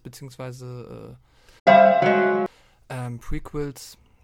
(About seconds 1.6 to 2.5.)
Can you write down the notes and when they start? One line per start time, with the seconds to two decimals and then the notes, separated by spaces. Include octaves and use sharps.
1.67 G3 C5 E5 F5
2.02 F#3 G#3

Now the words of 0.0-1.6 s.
beziehungsweise